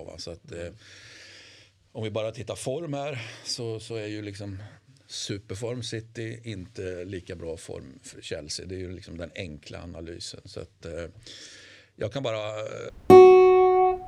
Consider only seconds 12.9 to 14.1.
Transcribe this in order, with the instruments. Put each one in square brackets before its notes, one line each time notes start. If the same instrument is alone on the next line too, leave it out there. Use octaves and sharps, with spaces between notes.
[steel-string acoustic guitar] F#4